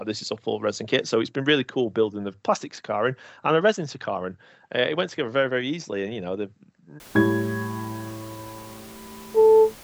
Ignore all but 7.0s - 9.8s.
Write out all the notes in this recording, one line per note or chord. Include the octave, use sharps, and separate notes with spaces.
A2 G3 G#6
A4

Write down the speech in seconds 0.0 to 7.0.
This is a full resin kit. So it's been really cool building the plastic Sicaran and a resin Sicaran. Uh, it went together very very easily, and you know they're